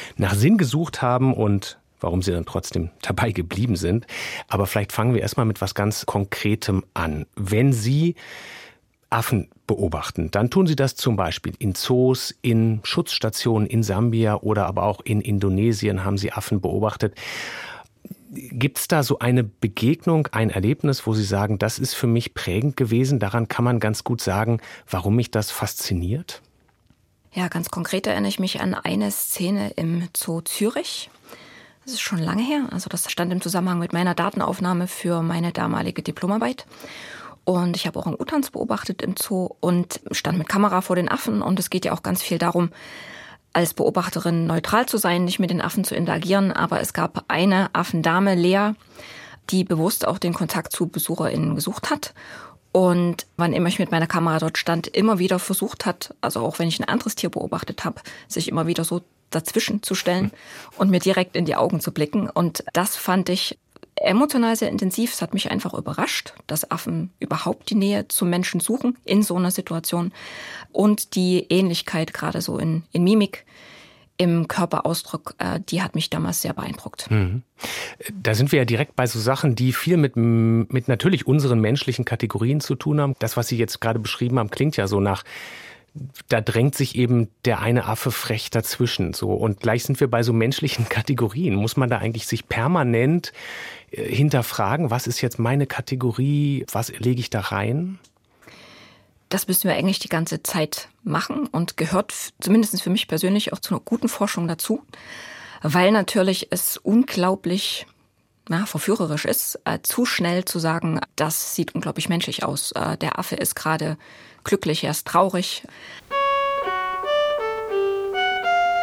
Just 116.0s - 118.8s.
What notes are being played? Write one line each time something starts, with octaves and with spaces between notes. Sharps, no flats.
C#5
F#4
D5
A4
G4
F#5
F5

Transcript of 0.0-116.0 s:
nach Sinn gesucht haben und warum sie dann trotzdem dabei geblieben sind. Aber vielleicht fangen wir erstmal mit was ganz Konkretem an. Wenn Sie Affen beobachten, dann tun Sie das zum Beispiel in Zoos, in Schutzstationen in Sambia oder aber auch in Indonesien haben Sie Affen beobachtet. Gibt es da so eine Begegnung, ein Erlebnis, wo Sie sagen, das ist für mich prägend gewesen? Daran kann man ganz gut sagen, warum mich das fasziniert? Ja, ganz konkret erinnere ich mich an eine Szene im Zoo Zürich. Das ist schon lange her. Also das stand im Zusammenhang mit meiner Datenaufnahme für meine damalige Diplomarbeit. Und ich habe auch einen Utans beobachtet im Zoo und stand mit Kamera vor den Affen. Und es geht ja auch ganz viel darum, als Beobachterin neutral zu sein, nicht mit den Affen zu interagieren. Aber es gab eine Affendame, Lea, die bewusst auch den Kontakt zu BesucherInnen gesucht hat. Und wann immer ich mit meiner Kamera dort stand, immer wieder versucht hat, also auch wenn ich ein anderes Tier beobachtet habe, sich immer wieder so dazwischen zu stellen und mir direkt in die Augen zu blicken. Und das fand ich emotional sehr intensiv. Es hat mich einfach überrascht, dass Affen überhaupt die Nähe zum Menschen suchen in so einer Situation. Und die Ähnlichkeit gerade so in, in Mimik im Körperausdruck, äh, die hat mich damals sehr beeindruckt. Mhm. Da sind wir ja direkt bei so Sachen, die viel mit, mit natürlich unseren menschlichen Kategorien zu tun haben. Das, was Sie jetzt gerade beschrieben haben, klingt ja so nach da drängt sich eben der eine Affe frech dazwischen. So. Und gleich sind wir bei so menschlichen Kategorien. Muss man da eigentlich sich permanent äh, hinterfragen, was ist jetzt meine Kategorie, was lege ich da rein? Das müssen wir eigentlich die ganze Zeit machen und gehört zumindest für mich persönlich auch zu einer guten Forschung dazu, weil natürlich es unglaublich na, verführerisch ist, äh, zu schnell zu sagen, das sieht unglaublich menschlich aus. Äh, der Affe ist gerade glücklich, er ist traurig,